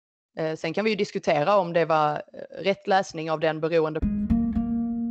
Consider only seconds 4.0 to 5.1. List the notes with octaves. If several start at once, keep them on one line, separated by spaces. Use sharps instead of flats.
G#3
A#3
A#3